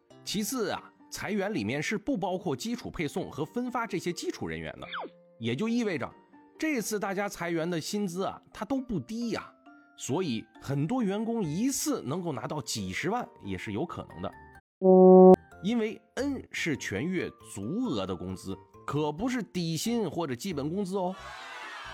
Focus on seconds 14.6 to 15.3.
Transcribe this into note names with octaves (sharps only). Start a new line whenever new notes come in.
F#3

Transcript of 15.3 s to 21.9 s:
因为 N 是全月足额的工资，可不是底薪或者基本工资哦。